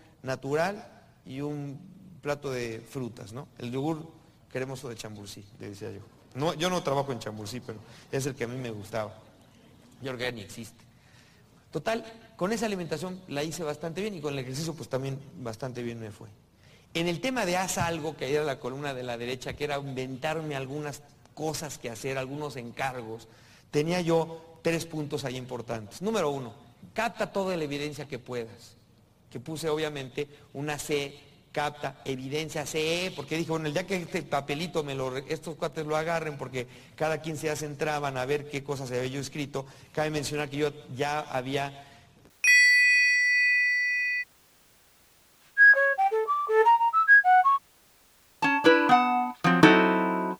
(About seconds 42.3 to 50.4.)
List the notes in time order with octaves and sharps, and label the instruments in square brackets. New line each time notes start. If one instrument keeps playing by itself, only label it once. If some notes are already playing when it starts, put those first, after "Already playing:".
[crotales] B6 D#7
[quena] G#6
C#5
G5
A4
D6
A4
A#5
A#5
E6
G#6
F#5
C#6
[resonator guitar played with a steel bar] C#4 A5
D4 E4 B4
B3 F#5 A5
F3 F#3 C4
F#3 C4 D#4 E4 F#4 A4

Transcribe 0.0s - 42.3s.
natural y un plato de frutas, ¿no? El yogur cremoso de chambursí, le decía yo. No, yo no trabajo en chambursí, pero es el que a mí me gustaba. Yo que ni existe. Total, con esa alimentación la hice bastante bien y con el ejercicio pues también bastante bien me fue. En el tema de haz algo, que era la columna de la derecha, que era inventarme algunas cosas que hacer, algunos encargos, tenía yo tres puntos ahí importantes. Número uno, capta toda la evidencia que puedas. Que puse obviamente una C capta, evidencia, CE, porque dije, bueno, el día que este papelito me lo, estos cuates lo agarren, porque cada 15 días entraban a ver qué cosas había yo escrito, cabe mencionar que yo ya había,